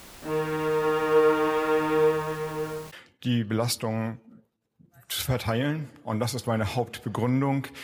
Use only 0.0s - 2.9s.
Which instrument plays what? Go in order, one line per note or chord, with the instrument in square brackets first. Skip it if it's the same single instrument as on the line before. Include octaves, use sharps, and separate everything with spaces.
[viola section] D#3 A#4